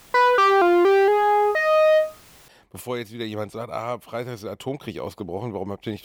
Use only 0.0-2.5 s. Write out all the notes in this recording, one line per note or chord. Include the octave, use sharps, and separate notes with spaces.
B4
G4
F4
G4
G#4
D#5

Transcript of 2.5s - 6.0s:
bevor jetzt wieder jemand sagt, ah, Freitag ist ein Atomkrieg ausgebrochen, warum habt ihr nicht